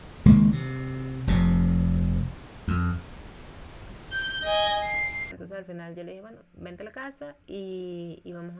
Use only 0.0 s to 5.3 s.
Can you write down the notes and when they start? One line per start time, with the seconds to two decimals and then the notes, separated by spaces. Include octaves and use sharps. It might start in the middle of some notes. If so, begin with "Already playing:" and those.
0.26 C#2 D#3 G#3 A#3
0.52 C3
1.27 F1 F2 C3
2.68 F2
4.12 G6
4.43 D#5 G#5
4.84 C7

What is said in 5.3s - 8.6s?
Entonces al final yo le dije, bueno, vente a la casa y, y vamos a